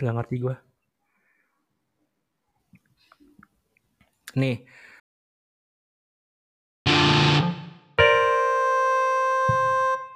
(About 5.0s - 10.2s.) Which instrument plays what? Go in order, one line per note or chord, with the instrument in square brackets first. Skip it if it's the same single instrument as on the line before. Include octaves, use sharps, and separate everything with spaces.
[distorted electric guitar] D3 F3
[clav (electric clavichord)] A#4 D5 [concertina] C5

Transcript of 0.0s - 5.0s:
gak ngerti gue. Nih,